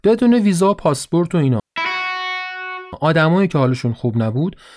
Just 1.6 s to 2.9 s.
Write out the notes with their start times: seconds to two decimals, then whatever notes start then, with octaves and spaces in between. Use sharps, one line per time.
1.78 E4
1.86 F#4